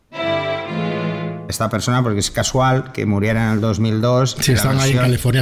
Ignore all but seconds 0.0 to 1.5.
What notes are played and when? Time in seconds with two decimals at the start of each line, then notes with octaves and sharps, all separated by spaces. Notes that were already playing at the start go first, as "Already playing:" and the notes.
0.15 G2 D3 G3 C4 E4
0.67 A2 E3 G#3 F4